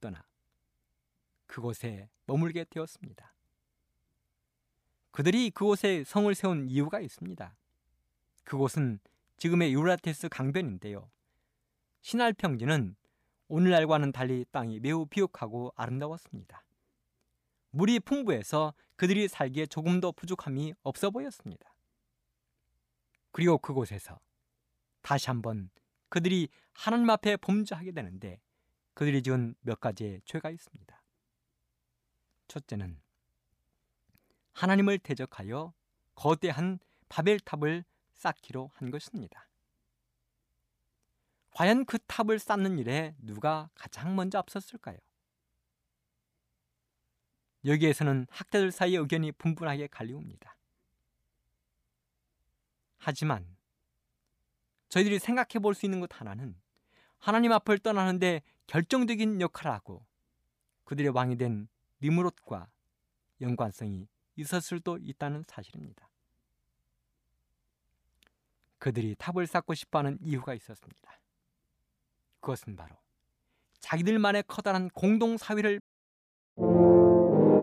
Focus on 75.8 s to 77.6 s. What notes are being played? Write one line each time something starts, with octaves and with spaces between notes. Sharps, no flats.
F2 A2 F3
B2 D#3 G3 G#3 A4